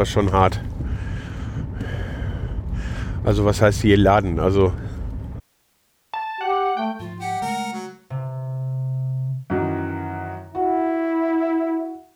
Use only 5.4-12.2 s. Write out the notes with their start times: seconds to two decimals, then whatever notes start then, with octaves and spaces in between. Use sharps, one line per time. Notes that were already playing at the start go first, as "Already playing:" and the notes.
6.14 A5
6.41 G4 F#5
6.77 A3 G5
7.00 G#2 F3 F4
7.20 G4 F#5
7.41 C#3 G#3 A3 A#4
7.72 F#3
8.10 C3
9.50 F#2 D#3 E3
10.55 E4 F#4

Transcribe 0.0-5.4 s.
war schon hart. Also was heißt je Laden? Also